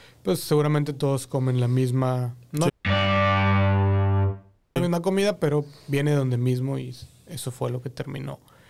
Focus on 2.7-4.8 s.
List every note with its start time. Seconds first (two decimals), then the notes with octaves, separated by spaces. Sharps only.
2.86 G2 D5